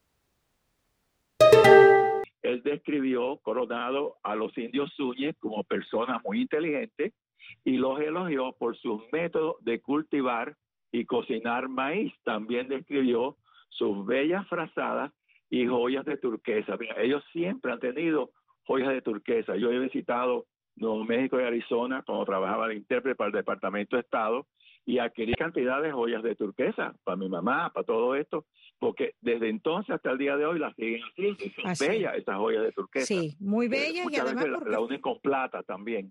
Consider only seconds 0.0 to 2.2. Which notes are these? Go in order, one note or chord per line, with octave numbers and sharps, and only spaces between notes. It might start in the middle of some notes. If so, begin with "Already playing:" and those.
D#5
A4
G4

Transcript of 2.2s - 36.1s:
Él describió Coronado a los indios Zúñez como personas muy inteligentes y los elogió por sus métodos de cultivar y cocinar maíz. También describió sus bellas frazadas y joyas de turquesa. ellos siempre han tenido joyas de turquesa. Yo he visitado Nuevo México y Arizona cuando trabajaba de intérprete para el Departamento de Estado y adquirí cantidad de joyas de turquesa para mi mamá, para todo esto, porque desde entonces hasta el día de hoy las siguen haciendo. Son bellas esas joyas de turquesa. Sí, muy bellas y además la, unen con plata también.